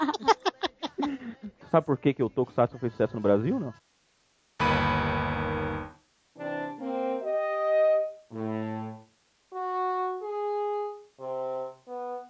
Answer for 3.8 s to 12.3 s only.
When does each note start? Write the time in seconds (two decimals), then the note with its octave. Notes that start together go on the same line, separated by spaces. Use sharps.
4.60 G1 D#2 D#3 B5 D#7
6.37 C3 E3 C4 D4
6.78 A#3 C4
7.22 G4 D#5
8.31 A2
9.53 F#4
10.22 G#4
11.20 C3
11.88 B3